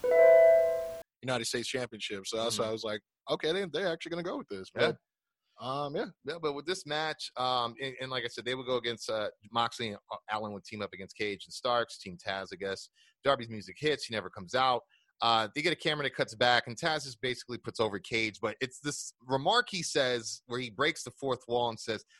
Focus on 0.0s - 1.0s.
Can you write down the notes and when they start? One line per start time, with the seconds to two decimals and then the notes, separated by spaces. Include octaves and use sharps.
0.04 B4
0.11 E5
0.19 C5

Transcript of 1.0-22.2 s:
United States Championship. So that's why I was like, okay, they they're actually gonna go with this. Mm-hmm. Yeah. Um, yeah, Yeah, but with this match, um, and, and like I said, they would go against uh, Moxley and uh, Allin would team up against Cage and Starks, Team Taz, I guess. Darby's music hits, he never comes out. Uh, they get a camera that cuts back, and Taz just basically puts over Cage. But it's this remark he says where he breaks the fourth wall and says,